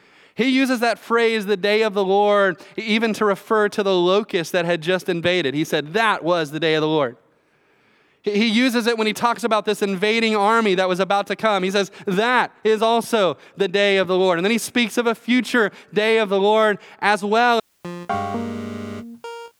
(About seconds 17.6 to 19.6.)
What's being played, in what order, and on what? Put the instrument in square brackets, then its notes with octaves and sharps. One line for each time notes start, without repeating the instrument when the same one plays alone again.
[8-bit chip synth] F3
[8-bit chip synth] G2 G3 G#3 [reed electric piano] F5 G5 C#6
[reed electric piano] A#3
[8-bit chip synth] A#4